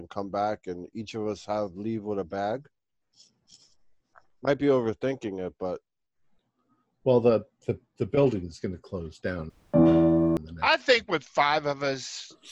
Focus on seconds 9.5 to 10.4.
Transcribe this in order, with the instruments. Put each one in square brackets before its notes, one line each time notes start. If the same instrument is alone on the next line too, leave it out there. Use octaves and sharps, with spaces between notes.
[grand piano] E2 E3 D5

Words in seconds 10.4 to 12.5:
in the next. I think with five of us,